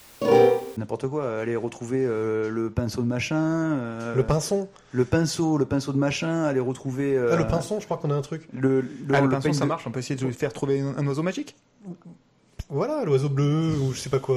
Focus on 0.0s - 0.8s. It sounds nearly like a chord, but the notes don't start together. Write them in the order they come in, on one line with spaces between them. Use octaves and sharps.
C#5 B3 A#4 G4 C4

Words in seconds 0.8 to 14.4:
n'importe quoi. Aller retrouver euh, le pinceau de machin. euh, Le pinson. Le pinceau, le pinceau de machin. Aller retrouver. euh, Ah, le pinson, je crois qu'on a un truc. Le, le, Ah, le le pinceau, ça marche. On peut essayer de lui faire trouver un, un oiseau magique? Voilà, l'oiseau bleu ou je sais pas quoi.